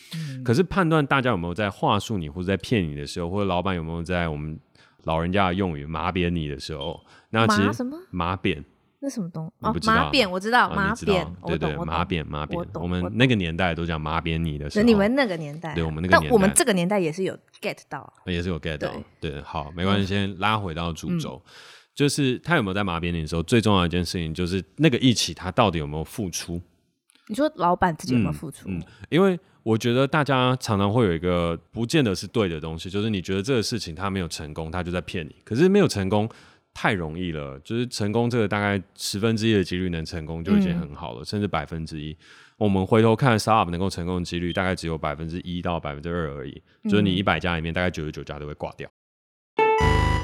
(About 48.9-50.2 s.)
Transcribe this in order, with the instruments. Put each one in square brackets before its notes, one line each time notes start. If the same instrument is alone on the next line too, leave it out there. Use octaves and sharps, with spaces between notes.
[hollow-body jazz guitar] A4
[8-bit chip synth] G#1 D#2 B5